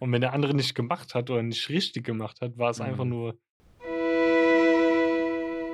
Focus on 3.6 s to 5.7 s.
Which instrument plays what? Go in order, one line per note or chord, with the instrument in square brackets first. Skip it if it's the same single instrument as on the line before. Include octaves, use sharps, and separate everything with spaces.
[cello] E4 B4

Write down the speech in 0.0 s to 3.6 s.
Und wenn der andere nicht gemacht hat oder nicht richtig gemacht hat, war es Mhm. einfach nur